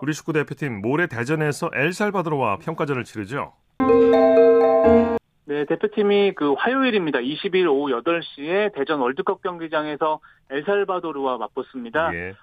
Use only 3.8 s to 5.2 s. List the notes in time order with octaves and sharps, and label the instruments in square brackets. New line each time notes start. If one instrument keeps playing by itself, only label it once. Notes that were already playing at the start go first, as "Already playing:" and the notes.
Already playing: [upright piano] C4
[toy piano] A#4
E5 G5
A#4
E5 G5
[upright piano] A#3 [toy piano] D4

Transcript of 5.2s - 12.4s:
네, 대표팀이 그 화요일입니다. 20일 오후 8시에 대전 월드컵 경기장에서 엘살바도르와 맞붙습니다. 예.